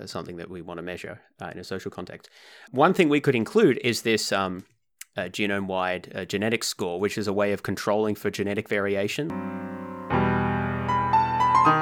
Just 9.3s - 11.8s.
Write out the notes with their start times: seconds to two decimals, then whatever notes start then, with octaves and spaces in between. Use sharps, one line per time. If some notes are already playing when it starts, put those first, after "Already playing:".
Already playing: G2 F#3 C4
10.10 E2 B2 G3
10.88 B5
11.13 A5
11.40 B5
11.55 C6
11.65 D#3 D#6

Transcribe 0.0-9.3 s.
uh, something that we want to measure uh, in a social context. One thing we could include is this. Um, uh, genome wide uh, genetic score, which is a way of controlling for genetic variation,